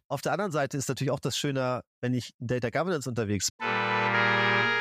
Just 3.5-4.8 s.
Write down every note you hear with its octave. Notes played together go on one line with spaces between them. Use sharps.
A#2 G3 A4 B4
G#4 A#4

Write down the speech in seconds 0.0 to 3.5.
Auf der anderen Seite ist natürlich auch das Schöne, wenn ich in Data Governance unterwegs